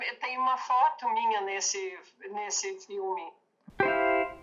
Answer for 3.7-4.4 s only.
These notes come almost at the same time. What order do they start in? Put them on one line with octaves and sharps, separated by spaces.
G4 C5 E4 F5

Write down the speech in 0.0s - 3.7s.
tem uma foto minha nesse, nesse filme.